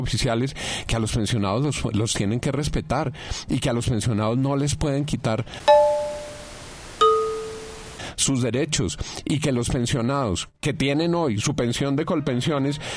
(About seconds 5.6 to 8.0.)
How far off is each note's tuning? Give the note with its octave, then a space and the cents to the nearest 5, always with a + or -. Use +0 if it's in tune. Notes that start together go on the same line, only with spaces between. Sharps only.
D5 +15 A5 -40
A4 +0 D#6 +0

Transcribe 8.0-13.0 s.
sus derechos y que los pensionados que tienen hoy su pensión de colpensiones,